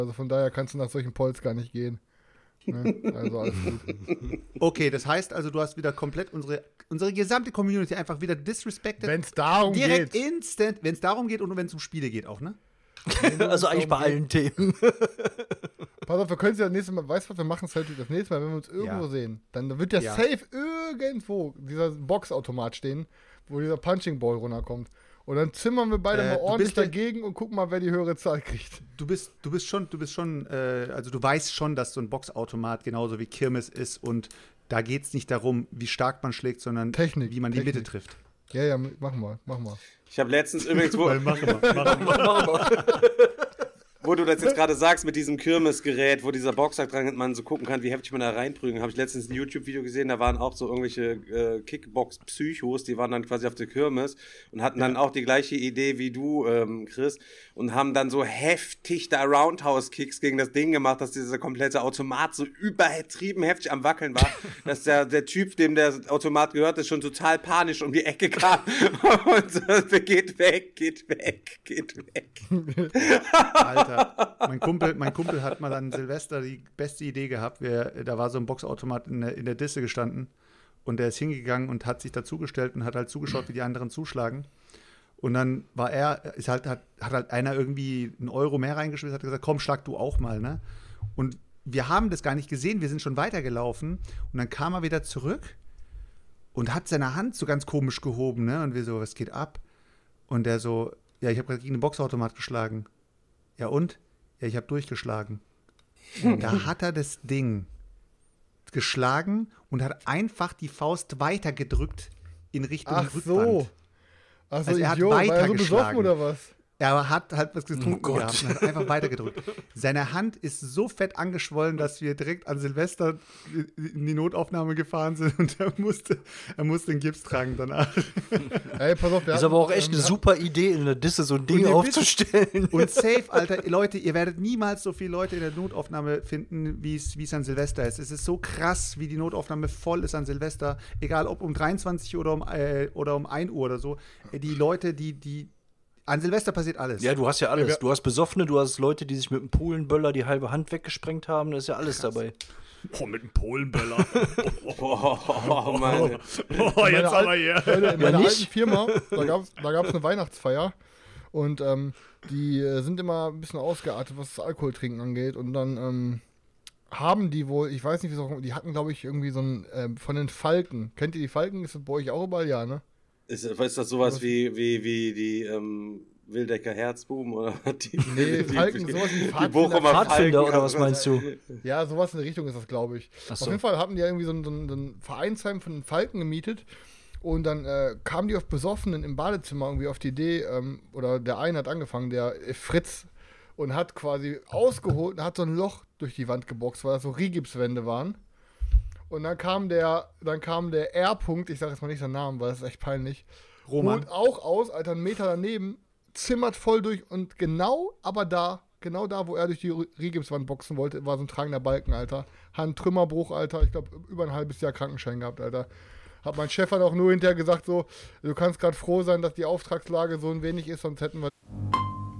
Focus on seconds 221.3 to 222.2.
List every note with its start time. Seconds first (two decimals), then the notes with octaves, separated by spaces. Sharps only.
221.44 G1 G#2
221.74 C6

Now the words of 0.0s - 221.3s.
Also von daher kannst du nach solchen Polls gar nicht gehen. Ne? Also alles gut. Okay, das heißt also, du hast wieder komplett unsere, unsere gesamte Community einfach wieder disrespected. Wenn es darum Direkt geht. instant, wenn es darum geht und wenn es um Spiele geht auch, ne? Also eigentlich bei allen Themen. Pass auf, wir können es ja das nächste Mal, weißt du was, wir machen es halt das nächste Mal, wenn wir uns irgendwo Ja. sehen, dann wird ja, Ja. safe irgendwo dieser Boxautomat stehen, wo dieser Punching Ball runterkommt. Und dann zimmern wir beide Äh, mal du ordentlich dagegen und gucken mal, wer die höhere Zahl kriegt. Du bist, du bist schon, du bist schon, äh, also du weißt schon, dass so ein Boxautomat genauso wie Kirmes ist und da geht es nicht darum, wie stark man schlägt, sondern Technik, wie man die Technik. Mitte trifft. Ja, ja, machen wir, machen wir. Ich habe letztens übrigens, wo, machen wir, machen wir. Wo du das jetzt gerade sagst mit diesem Kirmesgerät, wo dieser Boxsack dran ist, man so gucken kann, wie heftig man da reinprügeln, habe ich letztens ein YouTube-Video gesehen, da waren auch so irgendwelche äh, Kickbox-Psychos, die waren dann quasi auf der Kirmes und hatten dann auch die gleiche Idee wie du, ähm, Chris, und haben dann so heftig da Roundhouse-Kicks gegen das Ding gemacht, dass dieser komplette Automat so übertrieben heftig am Wackeln war, dass der, der Typ, dem der Automat gehört, ist schon total panisch um die Ecke kam. Und so, geht weg, geht weg, geht weg. Alter, mein Kumpel, mein Kumpel hat mal an Silvester die beste Idee gehabt. Wir, da war so ein Boxautomat in der, in der Disse gestanden und der ist hingegangen und hat sich dazugestellt und hat halt zugeschaut, wie die anderen zuschlagen. Und dann war er, ist halt, hat, hat halt einer irgendwie einen Euro mehr reingeschmissen, hat gesagt, komm, schlag du auch mal, ne? Und wir haben das gar nicht gesehen, wir sind schon weitergelaufen und dann kam er wieder zurück und hat seine Hand so ganz komisch gehoben, ne? Und wir so, was geht ab? Und der so, ja, ich habe gerade gegen den Boxautomat geschlagen. Ja und? Ja, ich habe durchgeschlagen. da hat er das Ding geschlagen und hat einfach die Faust weitergedrückt in Richtung Ach Rückwand. so. Ach so, Also er hat Idiot, war er so weitergeschlagen. besoffen oder was? Er hat halt was getrunken Gott. gehabt und hat einfach weitergedrückt. Seine Hand ist so fett angeschwollen, dass wir direkt an Silvester in die Notaufnahme gefahren sind und er musste, er musste den Gips tragen danach. Ey, pass auf, Ist hatten, aber auch echt eine ähm, super Idee, in der Disse so ein Ding aufzustellen. Und safe, Alter, Leute, ihr werdet niemals so viele Leute in der Notaufnahme finden, wie es wie es an Silvester ist. Es ist so krass, wie die Notaufnahme voll ist an Silvester. Egal ob um 23 Uhr oder um, äh, oder um 1 Uhr oder so. Die Leute, die, die, An Silvester passiert alles. Ja, du hast ja alles. Ja. Du hast Besoffene, du hast Leute, die sich mit einem Polenböller die halbe Hand weggesprengt haben. Da ist ja alles dabei. Oh, mit einem Polenböller. Oh, Mann. oh, In meiner alten- hier. Leute, in meiner nicht? alten Firma, da gab es da gab's eine Weihnachtsfeier und ähm, die äh, sind immer ein bisschen ausgeartet, was das Alkoholtrinken angeht und dann ähm, haben die wohl, ich weiß nicht, wie es auch, die hatten glaube ich irgendwie so ein, ähm, von den Falken, kennt ihr die Falken? Ist das bei euch auch überall? Ja, ne? Ist, ist das sowas wie, wie, wie die ähm, Wildecker Herzbuben oder? Die, Nee, die, Falken, die, sowas wie die. Bochumer Pfadfinder oder was meinst du? Ja, sowas in der Richtung ist das, glaube ich. So. Auf jeden Fall hatten die ja irgendwie so ein, so ein, Vereinsheim von den Falken gemietet. Und dann äh, kamen die auf Besoffenen im Badezimmer irgendwie auf die Idee, ähm, oder der eine hat angefangen, der Fritz, und hat quasi ausgeholt und hat so ein Loch durch die Wand geboxt, weil das so Rigipswände waren. Und dann kam der, dann kam der R-Punkt, ich sage jetzt mal nicht seinen Namen, weil das ist echt peinlich. Roman. Holt auch aus, Alter, einen Meter daneben, zimmert voll durch und genau, aber da, genau da, wo er durch die Rigipswand boxen wollte, war so ein tragender Balken, Alter. Handtrümmerbruch, Alter. Ich glaube, über ein halbes Jahr Krankenschein gehabt, Alter. Hat mein Chef halt auch nur hinterher gesagt, so, du kannst gerade froh sein, dass die Auftragslage so ein wenig ist, sonst hätten wir